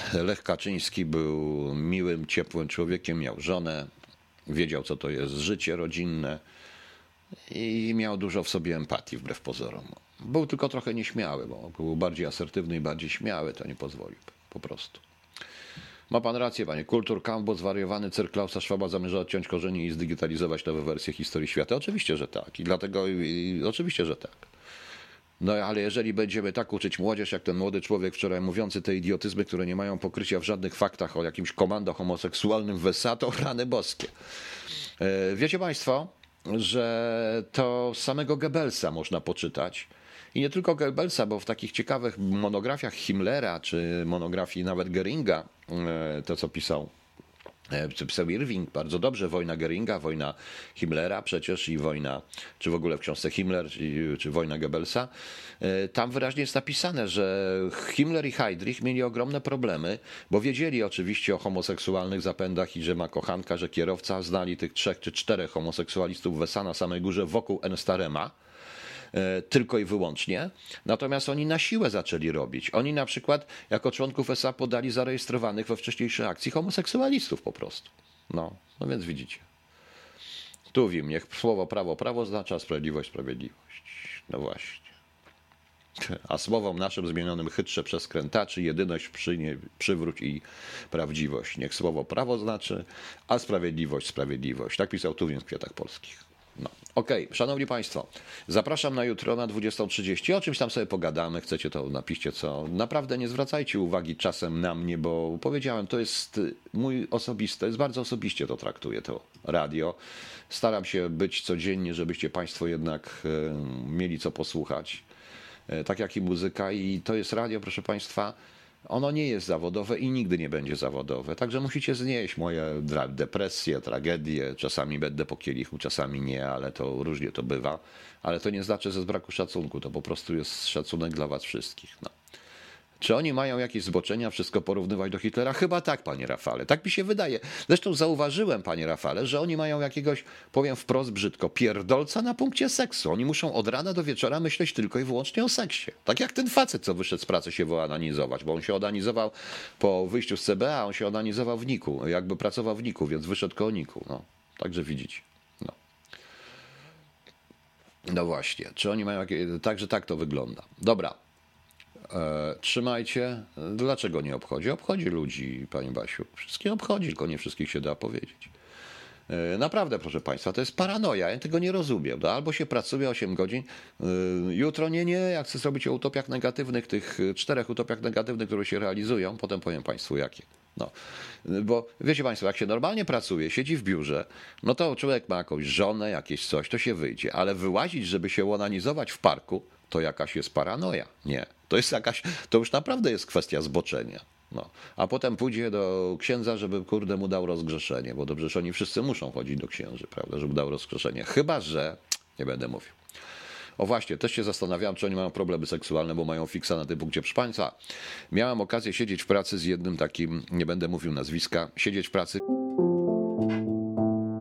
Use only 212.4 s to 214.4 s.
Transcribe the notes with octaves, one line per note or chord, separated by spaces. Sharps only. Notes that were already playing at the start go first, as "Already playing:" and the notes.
Already playing: G4
C4
F3
A3
A2
A2
A2